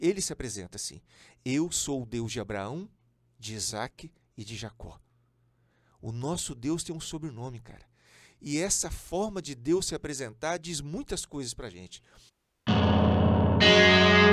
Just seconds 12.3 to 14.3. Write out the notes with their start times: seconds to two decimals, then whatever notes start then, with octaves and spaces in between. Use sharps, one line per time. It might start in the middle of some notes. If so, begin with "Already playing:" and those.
12.68 F2 G#2
13.62 F#2 G#3 F#4